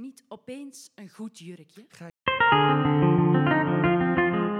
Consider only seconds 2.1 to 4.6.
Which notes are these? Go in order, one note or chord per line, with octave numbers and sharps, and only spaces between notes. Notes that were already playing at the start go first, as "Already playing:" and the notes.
C5
A#4
D3 G#4
C4
D3
F3
D3
C4
F4
D3 D#4
F3
F3 F4
C4
F3 F4
G#3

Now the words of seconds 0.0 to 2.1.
niet opeens een goed jurkje? Ga